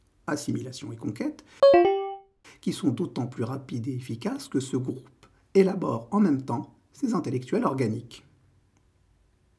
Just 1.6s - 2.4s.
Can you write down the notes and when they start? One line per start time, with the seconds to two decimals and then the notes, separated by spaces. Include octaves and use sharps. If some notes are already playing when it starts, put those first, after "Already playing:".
1.63 C#5
1.74 F4
1.85 G4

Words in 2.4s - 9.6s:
qui sont d'autant plus rapides et efficaces que ce groupe élabore en même temps ces intellectuels organiques.